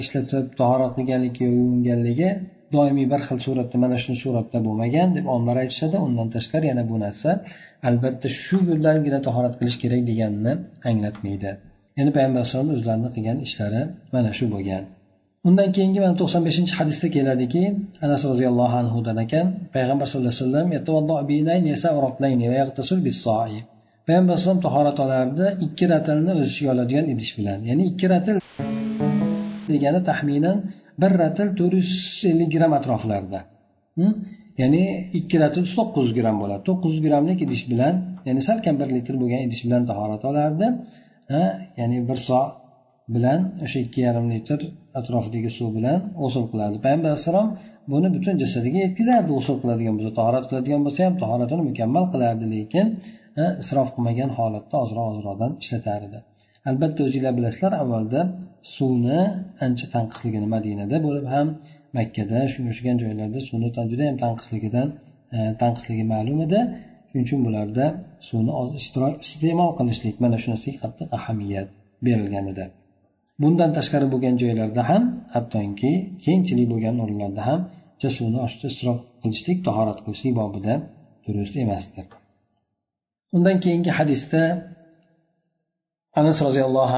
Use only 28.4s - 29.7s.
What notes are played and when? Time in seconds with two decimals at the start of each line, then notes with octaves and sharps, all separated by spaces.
28.59 C#3 A3
29.00 D3 G#3
29.21 E3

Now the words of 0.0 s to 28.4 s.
ishlatib tahorat qilganligi yuvinganligi doimiy bir xil suratda mana shu suratda bo'lmagan deb olimlar aytishadi. Undan tashqari yana bu narsa albatta shu yo'llangina tahorat qilish kerak deganini anglatmaydi. Ya'ni payg'ambar alayhisalom o'zlarini qilgan ishlari mana shu bo'lgan. Undan keyingi mana to'qson beshinchi hadisda keladiki anas roziyallohu anhudan ekan payg'ambar sallallohu alayhi vasallam payg'ambar alayhisalom tahorat olardi ikki ratlni o'z ichiga oladigan idish bilan. Ya'ni ikki ratl